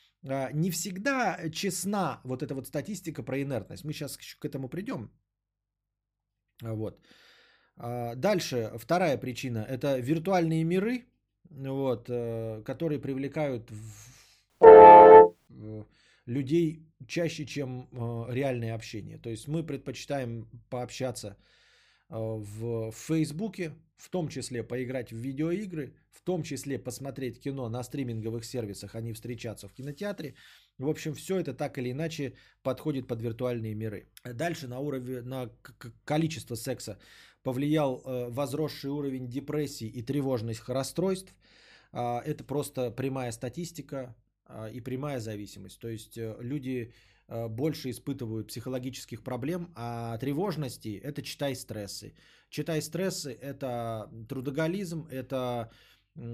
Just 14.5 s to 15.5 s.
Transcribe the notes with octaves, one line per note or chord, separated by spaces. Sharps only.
G#2 F3 A4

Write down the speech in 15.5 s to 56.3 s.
людей чаще, чем э, реальное общение. То есть мы предпочитаем пообщаться э, в Фейсбуке, в том числе поиграть в видеоигры, в том числе посмотреть кино на стриминговых сервисах, а не встречаться в кинотеатре. В общем, все это так или иначе подходит под виртуальные миры. Дальше на уровень, на количество секса повлиял э, возросший уровень депрессии и тревожных расстройств. А, это просто прямая статистика а, и прямая зависимость. То есть э, люди э, больше испытывают психологических проблем, а тревожности– это читай стрессы. Читай стрессы– это трудоголизм, это